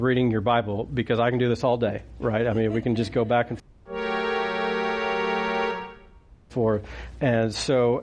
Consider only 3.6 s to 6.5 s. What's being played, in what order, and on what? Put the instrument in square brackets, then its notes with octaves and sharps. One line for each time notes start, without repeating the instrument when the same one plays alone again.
[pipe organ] F#3 A3 G4 A#4 C#5